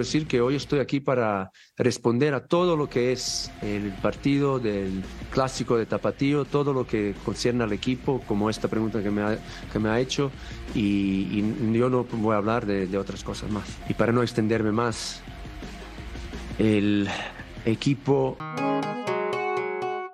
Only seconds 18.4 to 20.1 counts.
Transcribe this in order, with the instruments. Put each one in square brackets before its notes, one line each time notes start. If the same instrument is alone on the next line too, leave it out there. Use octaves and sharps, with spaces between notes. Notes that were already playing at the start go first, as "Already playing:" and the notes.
Already playing: [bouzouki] D#3
[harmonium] B3
[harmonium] G#3 C#4 [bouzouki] G#4
[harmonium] G#3 [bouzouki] G#4
[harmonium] B3
G#3
[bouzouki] F#3
F#4
F#3
F#4